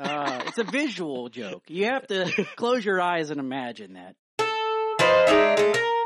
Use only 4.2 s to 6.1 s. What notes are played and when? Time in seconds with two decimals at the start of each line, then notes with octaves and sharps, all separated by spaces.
4.39 A4
4.99 F3 B4 C5 D#5
5.27 G#3 D4 D#4 E5
5.57 G#3 A3
5.74 A#4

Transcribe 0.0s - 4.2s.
Uh, it's a visual joke. You have to close your eyes and imagine that.